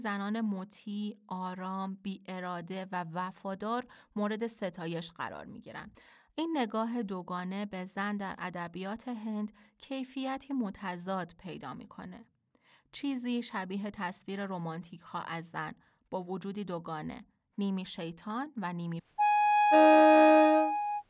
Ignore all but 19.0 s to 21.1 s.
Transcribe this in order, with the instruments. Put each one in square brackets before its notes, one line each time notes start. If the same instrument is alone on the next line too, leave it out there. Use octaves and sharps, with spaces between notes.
[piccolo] G#5
[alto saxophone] D#4